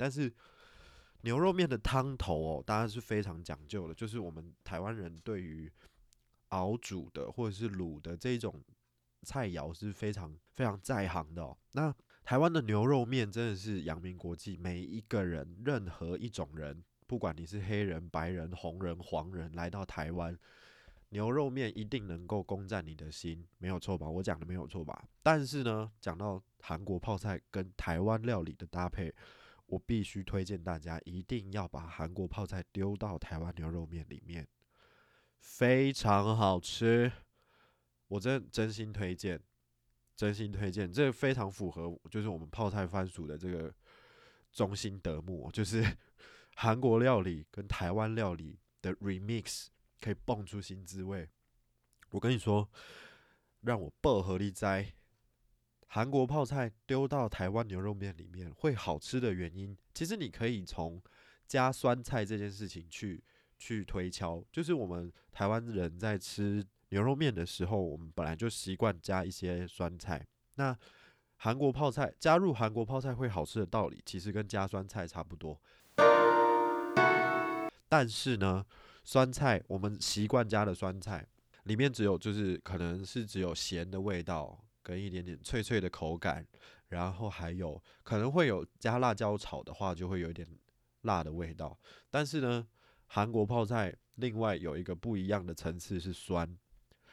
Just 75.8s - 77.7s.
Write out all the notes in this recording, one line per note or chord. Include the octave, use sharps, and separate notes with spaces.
D4 D#4 F4 A#4
E4 F#4 A4